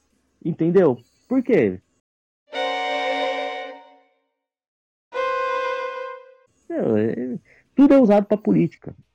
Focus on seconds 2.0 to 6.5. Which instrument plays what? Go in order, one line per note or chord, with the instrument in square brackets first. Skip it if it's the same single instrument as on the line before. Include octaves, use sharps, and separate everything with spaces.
[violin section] C#4 C5 D5 [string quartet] A#4 F#5
[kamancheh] B4 C5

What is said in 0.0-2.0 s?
Entendeu? Por quê?